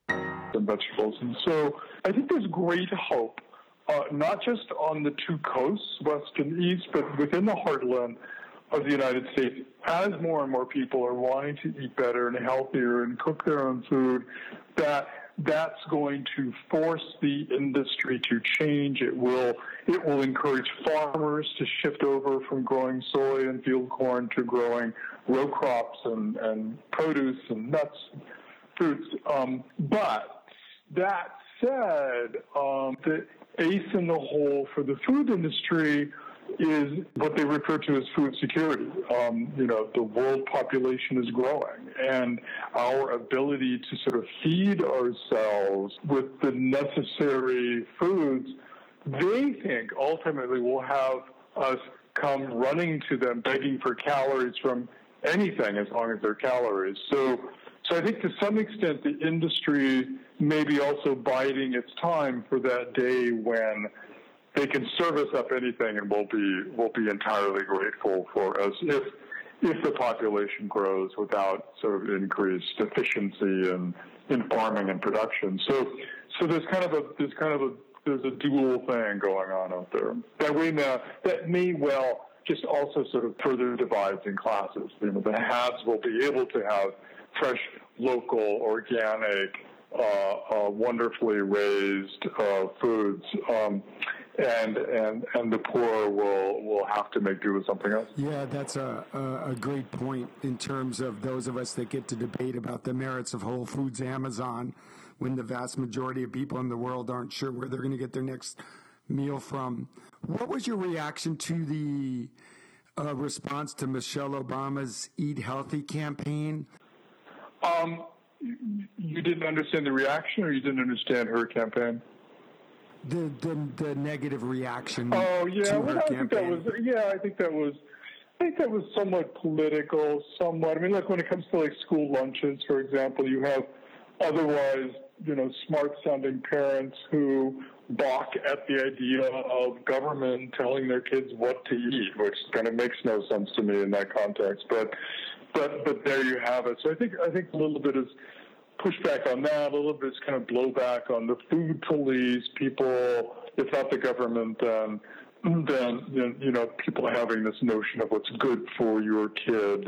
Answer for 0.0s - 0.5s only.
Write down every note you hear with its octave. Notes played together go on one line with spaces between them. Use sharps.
F2 D#3 F#3 A#6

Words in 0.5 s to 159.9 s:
and vegetables. And so I think there's great hope, uh, not just on the two coasts, west and east, but within the heartland of the United States, as more and more people are wanting to eat better and healthier and cook their own food, that that's going to force the industry to change. It will it will encourage farmers to shift over from growing soy and field corn to growing row crops and, and produce and nuts, fruits. Um, but that said, um, the ace in the hole for the food industry is what they refer to as food security. Um, you know, the world population is growing, and our ability to sort of feed ourselves with the necessary foods, they think ultimately will have us come running to them begging for calories from anything as long as they're calories. So, So I think to some extent the industry may be also biding its time for that day when they can service up anything and we'll be we'll be entirely grateful for us if if the population grows without sort of increased efficiency in, in farming and production. So so there's kind of a there's kind of a there's a dual thing going on out there that we know that may well just also sort of further divides in classes. You know, the haves will be able to have fresh, local, organic, uh, uh, wonderfully raised uh, foods, um, and and and the poor will will have to make do with something else. Yeah, that's a, a, a great point in terms of those of us that get to debate about the merits of Whole Foods, Amazon, when the vast majority of people in the world aren't sure where they're going to get their next meal from. What was your reaction to the uh, response to Michelle Obama's Eat Healthy campaign? Um, you didn't understand the reaction, or you didn't understand her campaign? The the, the negative reaction. Oh yeah, well, I think that was yeah, I think that was. I think that was somewhat political, somewhat. I mean, look, when it comes to like school lunches, for example, you have otherwise, you know, smart-sounding parents who balk at the idea of government telling their kids what to eat, which kind of makes no sense to me in that context. But, but, but there you have it. So I think I think a little bit is pushback on that, a little bit is kind of blowback on the food police, people, if not the government, then then then, you know people having this notion of what's good for your kid.